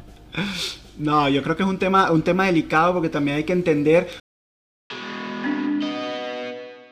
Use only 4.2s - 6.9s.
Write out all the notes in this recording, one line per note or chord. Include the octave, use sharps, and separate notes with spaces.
B2 G#3
C4 D4
B3 D#5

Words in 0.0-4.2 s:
No, yo creo que es un tema, un tema delicado porque también hay que entender,